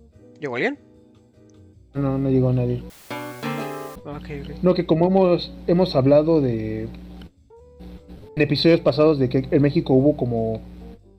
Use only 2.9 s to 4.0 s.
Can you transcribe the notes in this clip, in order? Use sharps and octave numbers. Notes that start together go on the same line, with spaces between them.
B2 D4
D3 A#3 C4
G4 G#4 E5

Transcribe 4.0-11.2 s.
Ah, Ok, ok. No, que como hemos, hemos hablado de. En episodios pasados de que en México hubo como.